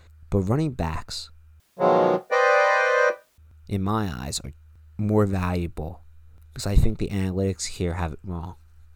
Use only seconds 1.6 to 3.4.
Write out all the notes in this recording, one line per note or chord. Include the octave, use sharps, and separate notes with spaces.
B2 D#3 F3 F#3 G#3
B4 C5 D5 D#5 G5